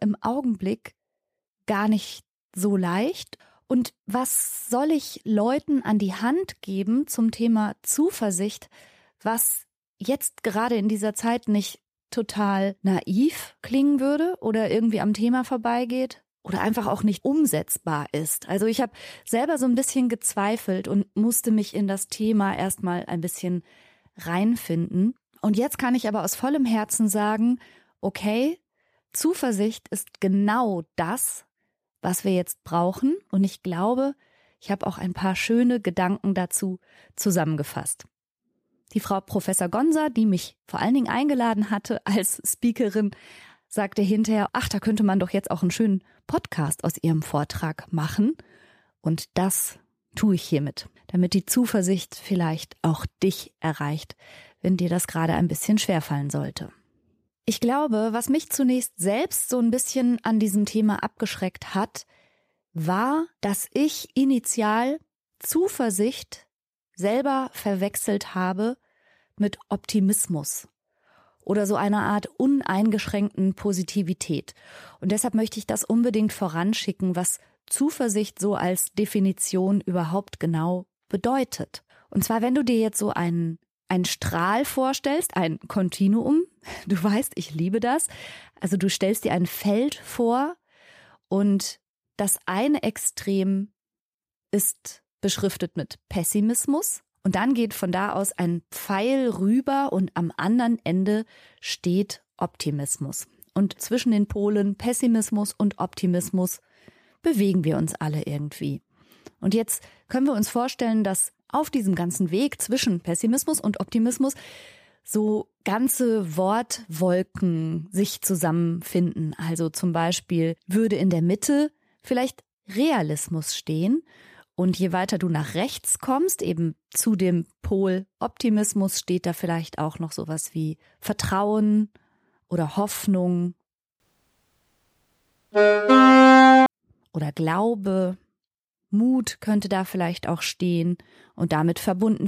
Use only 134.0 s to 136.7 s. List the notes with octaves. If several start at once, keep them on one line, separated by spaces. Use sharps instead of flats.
G#3
C4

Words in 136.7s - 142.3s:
oder Glaube. Mut könnte da vielleicht auch stehen und damit verbunden